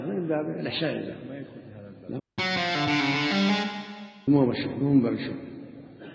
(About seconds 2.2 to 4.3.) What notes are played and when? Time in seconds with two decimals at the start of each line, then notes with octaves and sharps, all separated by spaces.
2.39 F#3
2.57 F3
2.75 D3
2.87 D3
3.00 C#3
3.12 D3
3.31 G3
3.49 G#3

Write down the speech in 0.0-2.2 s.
من باب الاحسان لا